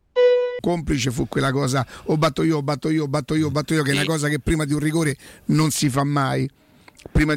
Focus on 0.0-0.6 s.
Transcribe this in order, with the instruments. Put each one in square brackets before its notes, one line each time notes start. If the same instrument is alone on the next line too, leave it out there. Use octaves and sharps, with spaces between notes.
[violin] B4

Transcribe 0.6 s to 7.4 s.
complice fu quella cosa o batto io, o batto io, o batto io, o batto io, che sì. è una cosa che prima di un rigore non si fa mai. Prima